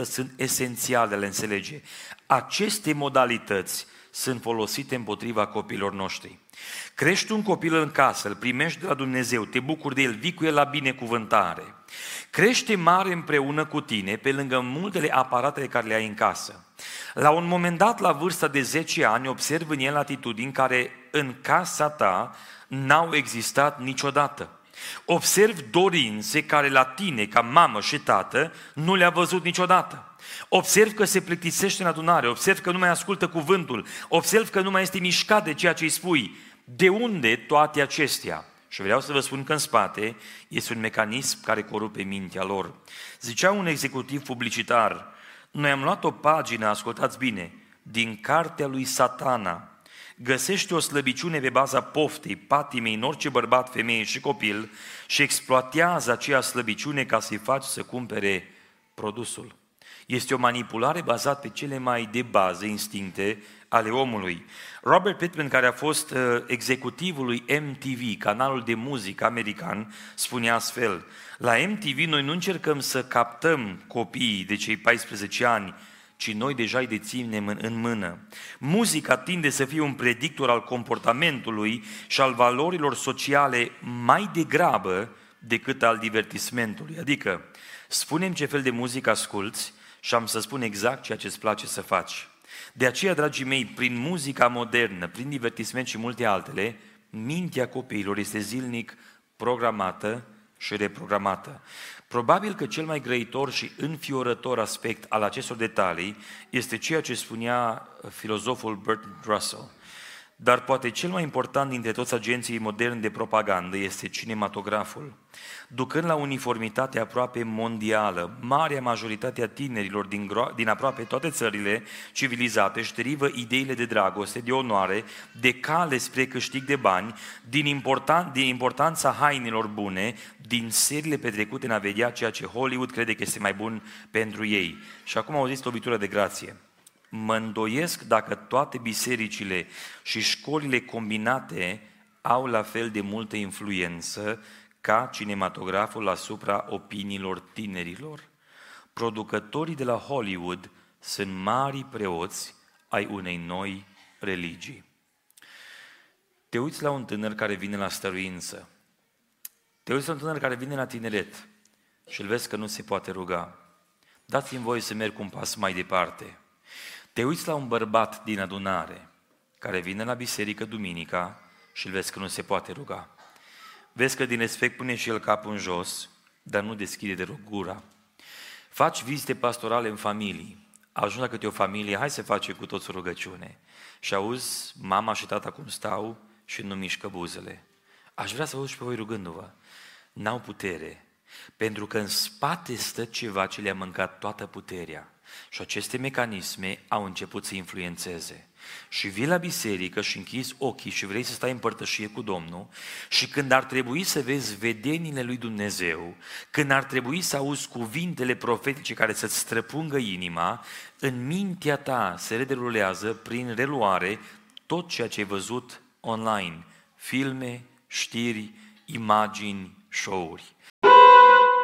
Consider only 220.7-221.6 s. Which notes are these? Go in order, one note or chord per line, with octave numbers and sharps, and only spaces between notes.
B4 C5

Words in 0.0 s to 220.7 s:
sunt esențiale de a le înțelege. Aceste modalități sunt folosite împotriva copiilor noștri. Crești un copil în casă, îl primești de la Dumnezeu, te bucuri de el, vii cu el la binecuvântare. Crește mare împreună cu tine, pe lângă multele aparate care le ai în casă. La un moment dat, la vârsta de 10 ani, observ în el atitudini care în casa ta n-au existat niciodată. Observ dorințe care la tine, ca mamă și tată, nu le-a văzut niciodată. Observ că se plictisește în adunare, observ că nu mai ascultă cuvântul, observ că nu mai este mișcat de ceea ce îi spui. De unde toate acestea? Și vreau să vă spun că în spate este un mecanism care corupe mintea lor. Zicea un executiv publicitar, noi am luat o pagină, ascultați bine, din cartea lui Satana. Găsește o slăbiciune pe baza poftei, patimei în orice bărbat, femeie și copil și exploatează aceea slăbiciune ca să-i faci să cumpere produsul. Este o manipulare bazată pe cele mai de bază instincte ale omului. Robert Pittman, care a fost uh, executivul lui MTV, canalul de muzică american, spune astfel, la MTV noi nu încercăm să captăm copiii de cei 14 ani, ci noi deja îi deținem în mână. Muzica tinde să fie un predictor al comportamentului și al valorilor sociale mai degrabă decât al divertismentului. Adică, spunem ce fel de muzică asculți și am să spun exact ceea ce îți place să faci. De aceea, dragii mei, prin muzica modernă, prin divertisment și multe altele, mintea copiilor este zilnic programată și reprogramată. Probabil că cel mai grăitor și înfiorător aspect al acestor detalii este ceea ce spunea filozoful Bertrand Russell. Dar poate cel mai important dintre toți agenții moderni de propagandă este cinematograful. Ducând la uniformitate aproape mondială, marea majoritate a tinerilor din, gro- din aproape toate țările civilizate își derivă ideile de dragoste, de onoare, de cale spre câștig de bani, din, important, din importanța hainelor bune, din serile petrecute în a vedea ceea ce Hollywood crede că este mai bun pentru ei. Și acum au zis o vitură de grație mă îndoiesc dacă toate bisericile și școlile combinate au la fel de multă influență ca cinematograful asupra opiniilor tinerilor. producătorii de la Hollywood sunt mari preoți ai unei noi religii. Te uiți la un tânăr care vine la stăruință. Te uiți la un tânăr care vine la tineret și îl vezi că nu se poate ruga. Dați-mi voie să merg un pas mai departe. Te uiți la un bărbat din adunare care vine la biserică duminica și îl vezi că nu se poate ruga. Vezi că din respect pune și el capul în jos, dar nu deschide de rog gura. Faci vizite pastorale în familii. Ajungi la câte o familie, hai să facem cu toți o rugăciune. Și auzi mama și tata cum stau și nu mișcă buzele. Aș vrea să văd și pe voi rugându-vă. N-au putere, pentru că în spate stă ceva ce le-a mâncat toată puterea. Și aceste mecanisme au început să influențeze. Și vii la biserică și închizi ochii și vrei să stai în părtășie cu Domnul și când ar trebui să vezi vedenile lui Dumnezeu, când ar trebui să auzi cuvintele profetice care să-ți străpungă inima, în mintea ta se rederulează prin reluare tot ceea ce ai văzut online, filme, știri, imagini, show-uri.